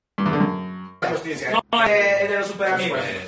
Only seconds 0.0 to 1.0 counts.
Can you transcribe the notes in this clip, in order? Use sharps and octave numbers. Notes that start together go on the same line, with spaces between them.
G2
E2
D3
F#2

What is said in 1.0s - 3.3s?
la Justicia. Justicia. No, eh, de los super amigos. Eh,